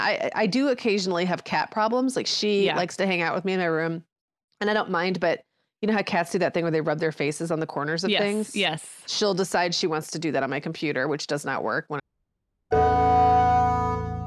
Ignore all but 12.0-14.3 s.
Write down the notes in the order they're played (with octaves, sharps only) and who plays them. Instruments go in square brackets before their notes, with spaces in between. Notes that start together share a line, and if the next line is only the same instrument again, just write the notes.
[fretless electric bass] A1 E2 C#4 [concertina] B3 [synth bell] A4 [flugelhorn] F#5